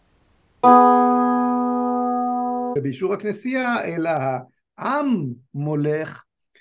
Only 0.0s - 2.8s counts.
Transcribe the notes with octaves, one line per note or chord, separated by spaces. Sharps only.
B3 G#4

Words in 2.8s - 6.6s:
ובאישור הכנסייה, אלא העם מולך